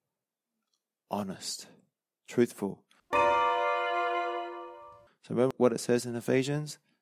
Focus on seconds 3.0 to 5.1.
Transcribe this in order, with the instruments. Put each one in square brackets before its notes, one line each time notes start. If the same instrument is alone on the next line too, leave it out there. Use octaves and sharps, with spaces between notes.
[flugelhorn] F4 [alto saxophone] B4 [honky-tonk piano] D5 [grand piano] A#5 C6 D#7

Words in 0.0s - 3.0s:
honest, truthful.